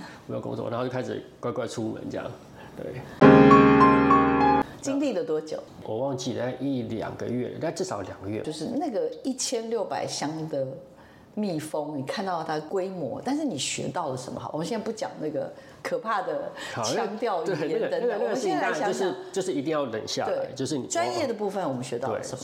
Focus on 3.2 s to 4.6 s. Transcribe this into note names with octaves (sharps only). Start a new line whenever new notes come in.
D#2 C#3 G#3 C4
C#6
C6
C#6
G#5